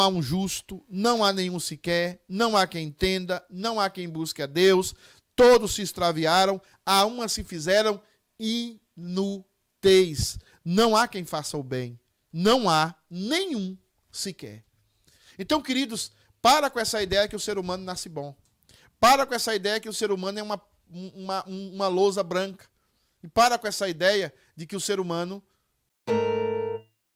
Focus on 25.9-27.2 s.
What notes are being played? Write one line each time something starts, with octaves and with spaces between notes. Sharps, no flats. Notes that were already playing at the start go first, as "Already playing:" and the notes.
G#2 A3 A#4